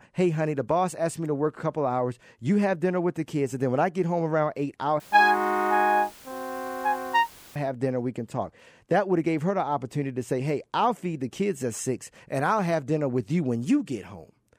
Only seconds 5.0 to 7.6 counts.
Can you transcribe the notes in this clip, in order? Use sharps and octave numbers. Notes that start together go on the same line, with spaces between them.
G#3 D#4 F#4 G#5
G#5
C4 F#4
G#5
A#5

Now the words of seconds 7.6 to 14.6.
have dinner. We can talk. That would have gave her the opportunity to say, Hey, I'll feed the kids at six, and I'll have dinner with you when you get home.